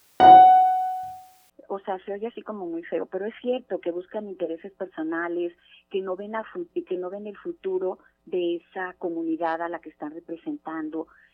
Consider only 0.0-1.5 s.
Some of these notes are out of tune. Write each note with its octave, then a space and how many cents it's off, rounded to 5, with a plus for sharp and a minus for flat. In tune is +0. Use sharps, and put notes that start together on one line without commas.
F#5 +10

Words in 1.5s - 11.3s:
o sea, se oye así como muy feo, pero es cierto que buscan intereses personales, que no ven a que no ven el futuro de esa comunidad a la que están representando,